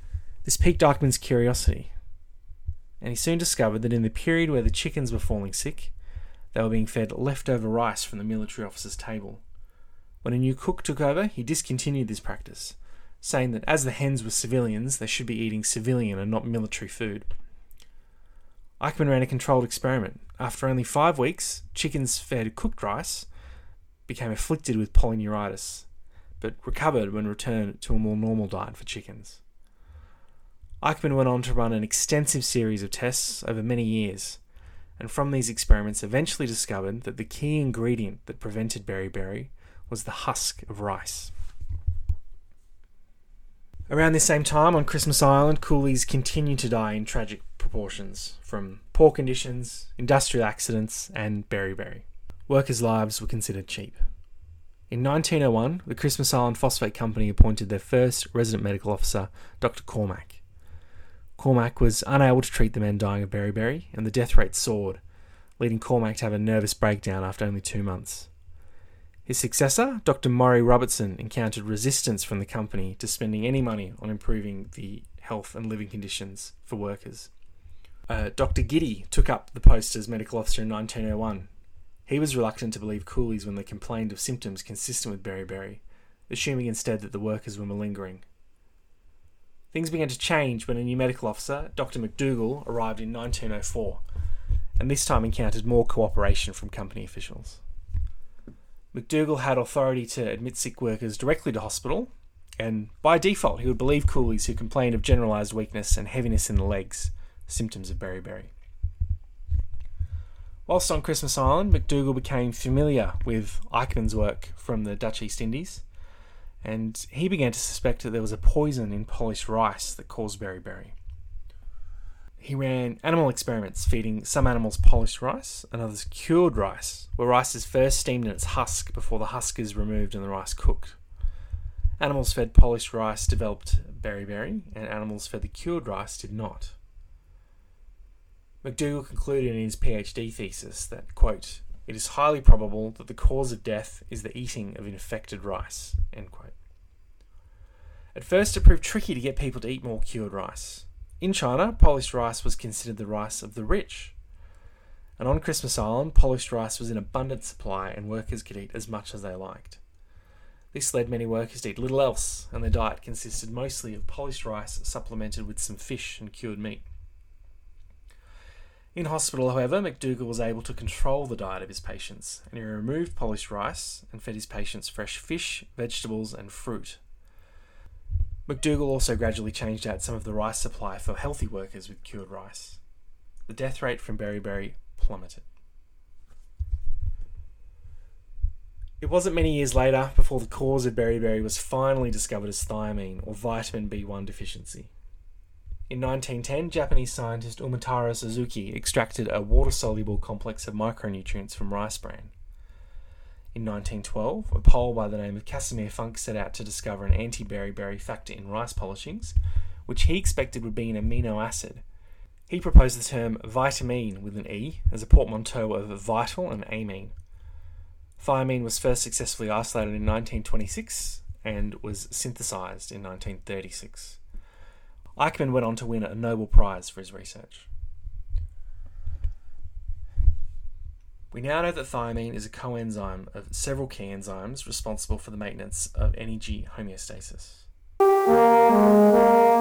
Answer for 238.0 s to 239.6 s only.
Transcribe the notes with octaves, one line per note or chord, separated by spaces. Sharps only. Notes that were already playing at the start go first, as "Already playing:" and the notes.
Already playing: G4
A#3
G#3
A#3